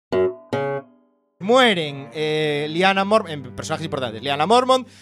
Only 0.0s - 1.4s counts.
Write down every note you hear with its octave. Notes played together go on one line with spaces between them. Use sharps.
F#2
C#3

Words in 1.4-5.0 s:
Mueren eh, Liana Mormont, personajes importantes. Liana Mormont,